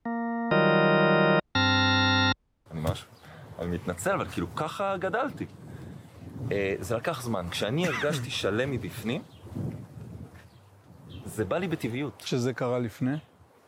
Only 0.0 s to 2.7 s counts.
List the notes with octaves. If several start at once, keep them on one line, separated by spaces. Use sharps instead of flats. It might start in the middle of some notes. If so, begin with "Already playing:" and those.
A#3
D#3 F#3 G3 F4 A#4 D#5
G2 C4 A5 F6 A#6